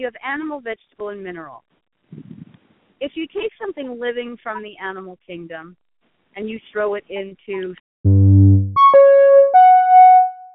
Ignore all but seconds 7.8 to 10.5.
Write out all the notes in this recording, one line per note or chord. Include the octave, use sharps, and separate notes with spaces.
G2
C#6
C#5
F#5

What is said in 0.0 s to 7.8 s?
have animal, vegetable, and mineral. If you take something living from the animal kingdom and you throw it into